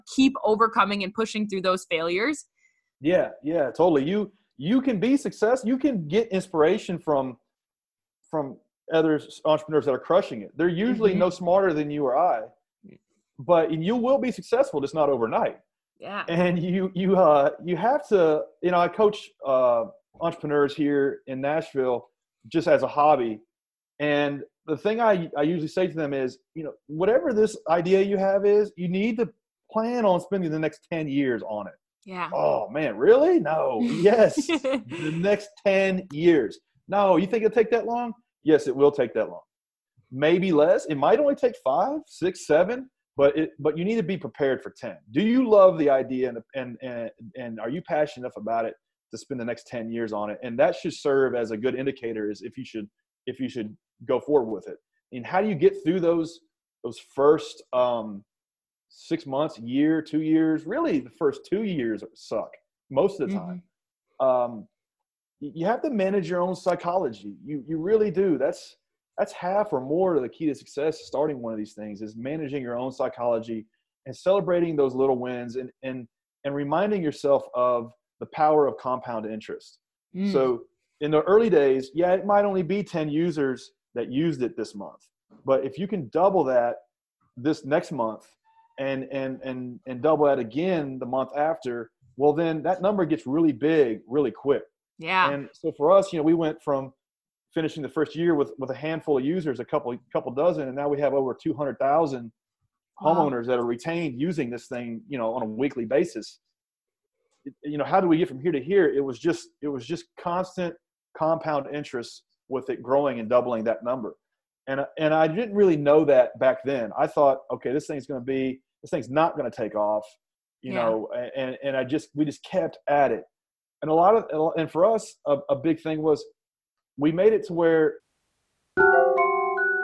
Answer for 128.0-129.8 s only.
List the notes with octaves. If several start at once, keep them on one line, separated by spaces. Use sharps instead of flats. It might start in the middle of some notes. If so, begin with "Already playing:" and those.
F#4 G4 A5 F6 F#6
C5 F5
F5 C6 C#7
F#6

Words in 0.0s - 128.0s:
keep overcoming and pushing through those failures. Yeah yeah totally. You you can be success you can get inspiration from from other entrepreneurs that are crushing it. They're usually mm-hmm. no smarter than you or i but you will be successful just not overnight. Yeah. And you you uh you have to you know i coach uh entrepreneurs here in nashville just as a hobby. And the thing I, I usually say to them is you know whatever this idea you have is you need to plan on spending the next 10 years on it. Yeah. Oh man, really? No. Yes. the next 10 years. No, you think it'll take that long? Yes, it will take that long. Maybe less. It might only take five, six, seven, but it but you need to be prepared for 10. Do you love the idea and and and, and are you passionate enough about it to spend the next 10 years on it? And that should serve as a good indicator is if you should if you should go forward with it. And how do you get through those those first um six months, year, two years, really the first two years suck most of the time. Mm-hmm. Um, you have to manage your own psychology. You you really do. That's that's half or more of the key to success starting one of these things is managing your own psychology and celebrating those little wins and and and reminding yourself of the power of compound interest. Mm. So in the early days, yeah, it might only be 10 users that used it this month. But if you can double that this next month and and and and double that again the month after, well then that number gets really big really quick. Yeah. And so for us, you know, we went from finishing the first year with with a handful of users, a couple couple dozen, and now we have over two hundred thousand wow. homeowners that are retained using this thing, you know, on a weekly basis. It, you know, how do we get from here to here? It was just it was just constant compound interest with it growing and doubling that number and and I didn't really know that back then. I thought, okay, this thing's going to be this thing's not going to take off, you yeah. know. And and I just we just kept at it, and a lot of and for us a, a big thing was we made it to where